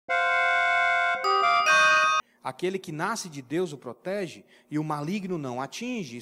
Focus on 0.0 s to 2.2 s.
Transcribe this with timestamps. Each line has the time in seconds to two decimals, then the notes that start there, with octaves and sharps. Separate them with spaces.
0.09 C5 F5 F#5
1.24 G4 D#6
1.43 F5 D6
1.66 D#5 C#6 F#6 G6 D#7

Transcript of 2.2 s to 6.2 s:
Aquele que nasce de Deus o protege e o maligno não atinge.